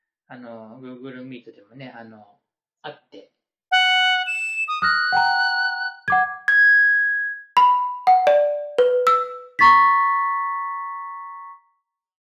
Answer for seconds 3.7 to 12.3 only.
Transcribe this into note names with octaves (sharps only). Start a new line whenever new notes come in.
F#5
E7
D#6
D#6 F6 F#6 A#6
F#5 G5 A#5
F#5 D6 G#6
G#6
B5
F#5
D5
B4
E6
A#5 C#6 A6 B6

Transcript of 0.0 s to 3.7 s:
あの、Google Meet でもね、あの、会って、